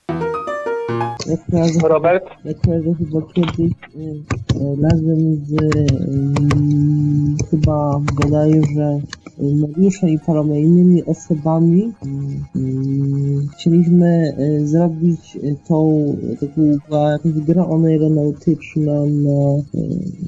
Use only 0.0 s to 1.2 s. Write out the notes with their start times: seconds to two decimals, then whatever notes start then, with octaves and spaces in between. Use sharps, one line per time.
0.09 E2
0.21 A#4
0.34 D#6
0.47 D5
0.66 A#4
0.88 A#2
1.01 G#5